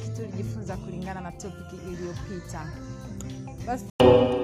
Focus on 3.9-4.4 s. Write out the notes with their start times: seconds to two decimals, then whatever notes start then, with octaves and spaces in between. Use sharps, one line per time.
4.00 B2